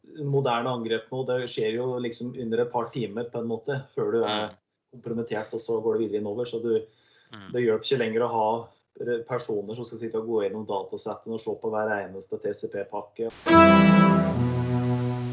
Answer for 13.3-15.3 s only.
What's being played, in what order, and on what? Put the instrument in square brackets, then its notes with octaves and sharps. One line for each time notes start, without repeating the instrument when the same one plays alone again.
[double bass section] F2 E3 G3 [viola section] E4
[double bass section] B2 B3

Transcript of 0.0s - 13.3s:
Moderne angrep nå, det skjer jo liksom under et par timer på en måte før du er mm. kompromittert, og så går det videre innover. Så du, mm. det hjelper ikke lenger å ha personer som skal sitte og gå gjennom datasettene og se på hver eneste TCP-pakke.